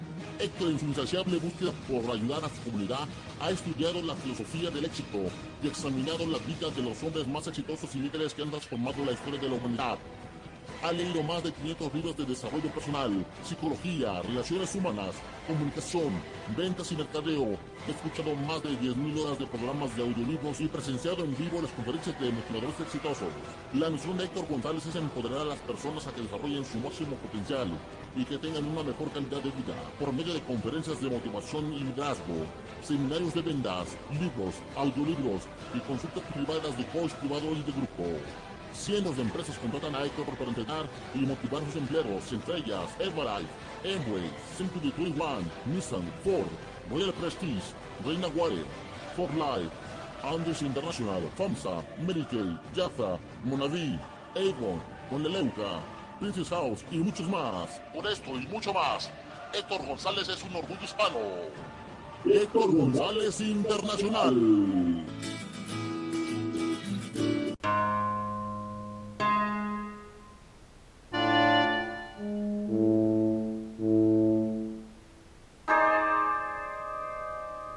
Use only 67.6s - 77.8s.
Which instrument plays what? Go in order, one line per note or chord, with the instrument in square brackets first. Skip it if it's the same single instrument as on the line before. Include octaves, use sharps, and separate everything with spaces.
[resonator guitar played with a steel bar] G#2
G#3
[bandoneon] A2 D4 F4 [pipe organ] D5
[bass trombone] G#3
A2
A2
[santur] D#4 G#4 C5 D5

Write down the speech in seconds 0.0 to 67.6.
Héctor, en su insaciable búsqueda por ayudar a su comunidad, ha estudiado la filosofía del éxito y examinado las vidas de los hombres más exitosos y líderes que han transformado la historia de la humanidad. Ha leído más de 500 libros de desarrollo personal, psicología, relaciones humanas, comunicación, ventas y mercadeo. Ha escuchado más de 10.000 horas de programas de audiolibros y presenciado en vivo las conferencias de motivadores exitosos. La misión de Héctor González es empoderar a las personas a que desarrollen su máximo potencial y que tengan una mejor calidad de vida por medio de conferencias de motivación y liderazgo, seminarios de ventas, libros, audiolibros y consultas privadas de coach privado y de grupo. Cientos de empresas contratan a Héctor para entrenar y motivar a sus empleados, entre ellas Herbalife, Amway, Simply 21, Nissan, Ford, Royal Prestige, Reina Water, Ford Life, Andes International, FAMSA, Medicaid, Jaffa, Monavi, Avon, Conleleuca, Princess House y muchos más. Por esto y mucho más, Héctor González es un orgullo hispano. Héctor González Internacional.